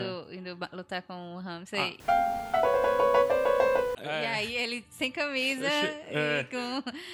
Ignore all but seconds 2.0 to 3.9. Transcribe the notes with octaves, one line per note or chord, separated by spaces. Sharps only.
F5 G5
E5 F#5
B4 C#5
C5
B4 C#5
B4 C#5
B4 C#5
C5 D5
B4 C#5
C5
B4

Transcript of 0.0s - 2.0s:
do. indo lutar com o Ramsay.